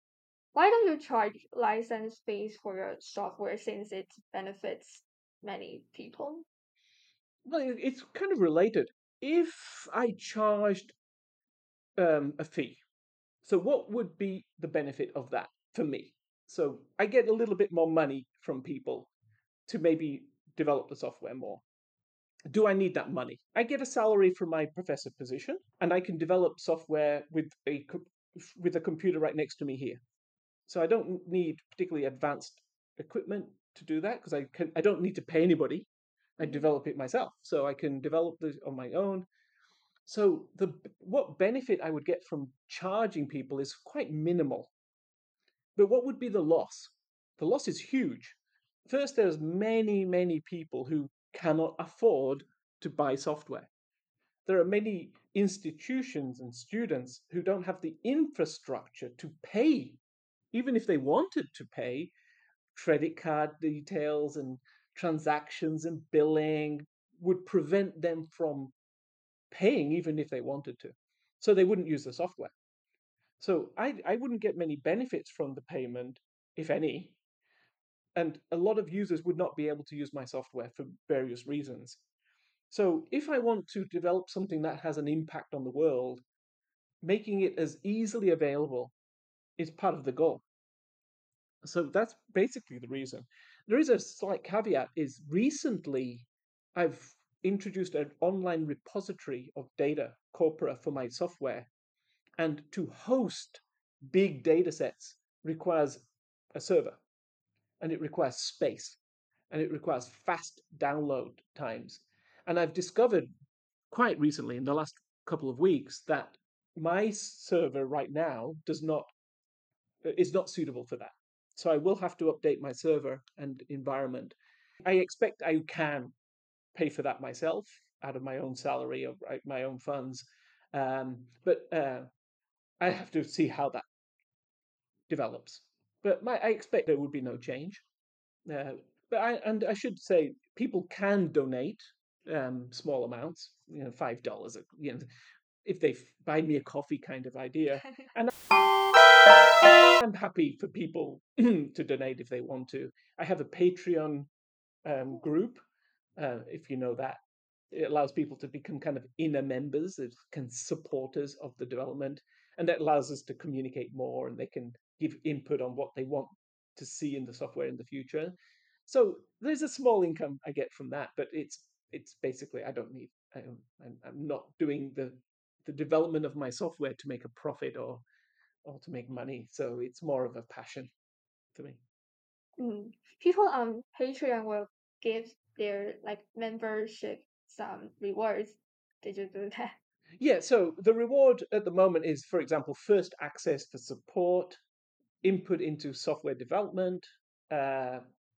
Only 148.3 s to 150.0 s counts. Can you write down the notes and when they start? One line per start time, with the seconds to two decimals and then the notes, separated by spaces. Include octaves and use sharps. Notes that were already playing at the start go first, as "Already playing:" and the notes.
148.51 G4 A5 C6
148.94 A#4 B4 E5 G5 E6
149.26 D#5 A#5
149.62 F4 D#5 G5
149.83 B4 C6